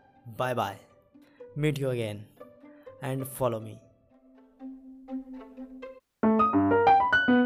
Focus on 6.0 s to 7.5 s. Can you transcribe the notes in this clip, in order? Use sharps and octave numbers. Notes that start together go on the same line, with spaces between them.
A3
D#6
G2
A#4
G5
B5
F#6
B3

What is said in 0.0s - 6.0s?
Bye bye meet you again and follow me